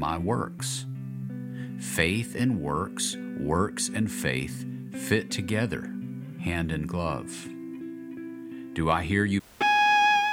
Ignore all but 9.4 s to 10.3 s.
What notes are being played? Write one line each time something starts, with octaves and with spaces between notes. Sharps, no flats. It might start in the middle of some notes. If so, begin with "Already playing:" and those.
G#5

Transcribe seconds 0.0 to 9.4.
my works. Faith and works, works and faith fit together, hand in glove. Do I hear you